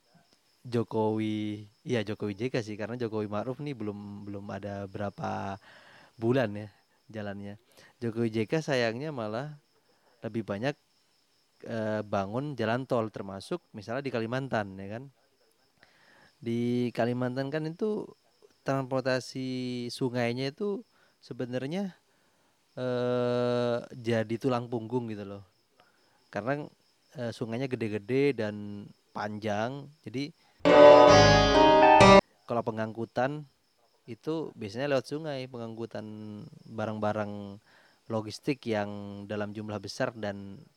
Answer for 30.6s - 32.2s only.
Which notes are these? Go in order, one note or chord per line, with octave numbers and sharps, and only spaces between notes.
F2 B2 D4
G#1 G#3 C#4 G#4 F#5
D#4 G4
F#5 G5 A5
G#1 G3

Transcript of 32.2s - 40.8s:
kalau pengangkutan itu biasanya lewat sungai, pengangkutan barang-barang logistik yang dalam jumlah besar dan